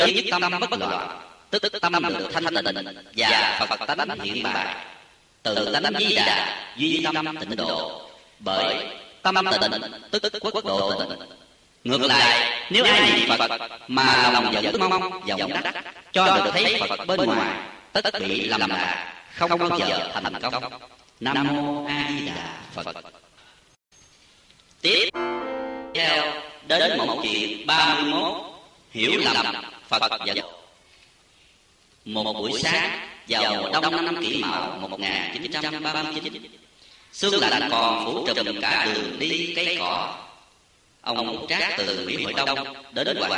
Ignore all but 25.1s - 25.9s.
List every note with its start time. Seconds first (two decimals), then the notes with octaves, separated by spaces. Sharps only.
25.14 D3 B3 E4 F4
25.40 A2 A#3 C4